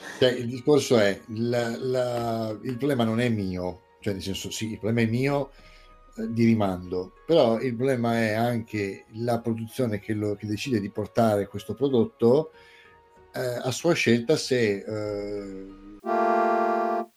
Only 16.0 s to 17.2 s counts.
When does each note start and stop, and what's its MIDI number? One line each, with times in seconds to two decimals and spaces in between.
16.05 17.00 57
16.05 17.00 58
16.05 17.00 65
16.05 17.00 67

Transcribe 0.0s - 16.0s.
cioè, il discorso è, la, la, il problema non è mio, cioè nel senso sì, il problema è mio di rimando, però il problema è anche la produzione che, lo, che decide di portare questo prodotto eh, a sua scelta se, eh,